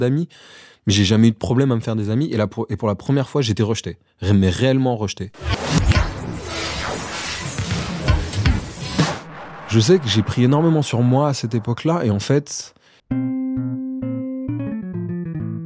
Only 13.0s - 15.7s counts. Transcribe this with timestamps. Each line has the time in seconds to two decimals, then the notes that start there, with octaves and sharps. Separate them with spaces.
13.11 B2 C4
13.57 B2
14.02 A#2 C4
14.48 A#2 D4
14.59 C#4
14.67 G#3
14.71 A3
14.82 F#3
14.93 A2 F3
15.09 F3
15.25 E3
15.35 D#3
15.40 A2 E3